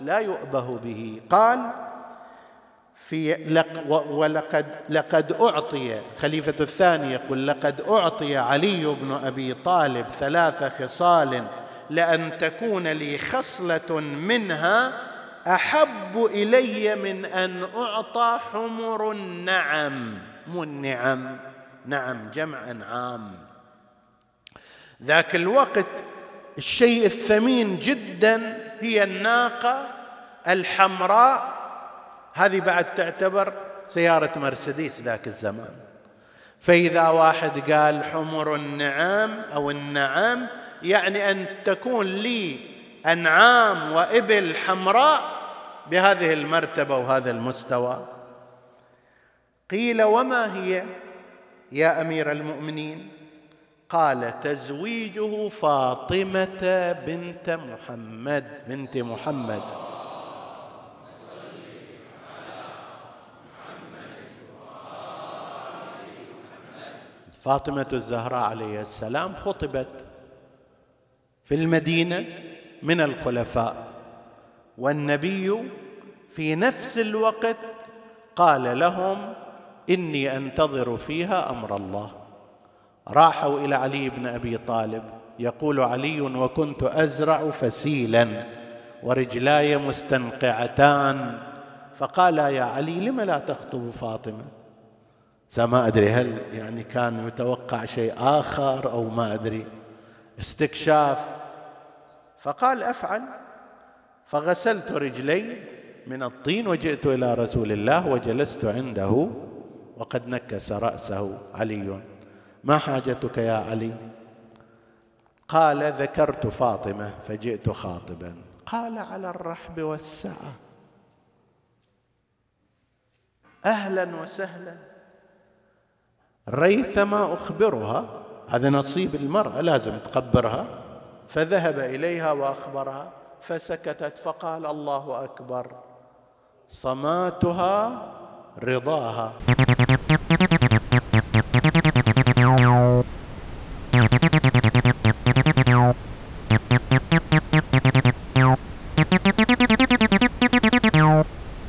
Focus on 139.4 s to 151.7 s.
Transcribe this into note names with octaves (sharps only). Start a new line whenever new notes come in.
B2
C3
B2
B2
C3
D#3
E3
F#3
E3
B2
A2
B2
A2
A2
B2
D#3
E3
D#3
B2
A2
C3
B2
B2
C3
B2
B2
A2
B2
E3
D#3
C3
B2
A2
B2
B2
A2
B2
C3
D#3
C3
B2
A2
B2
C3
E3
D#3
D#3
C3
C3
C3
B2
C3
D#3
F#3
G3
A3
B3
B3
A3
C4
B3
A3
G3
B3
B3
B3
A3
B3
A3
D#3